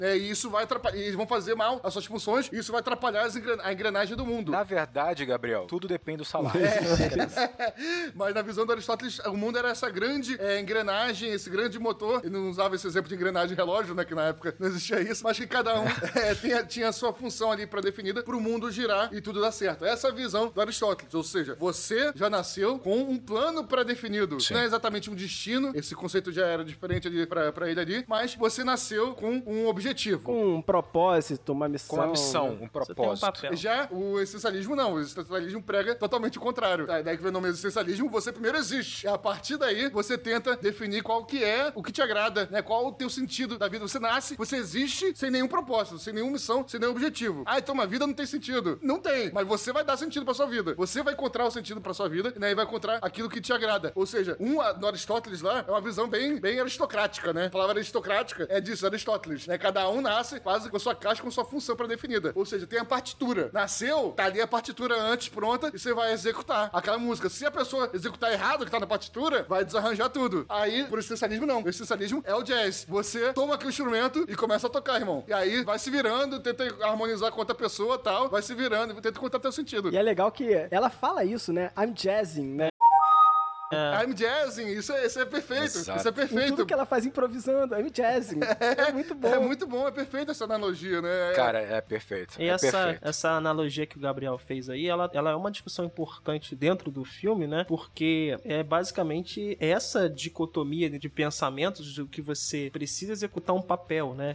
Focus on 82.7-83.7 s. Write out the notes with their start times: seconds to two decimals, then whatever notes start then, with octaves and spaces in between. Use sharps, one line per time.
82.81 A#5
82.90 G5
83.00 D#6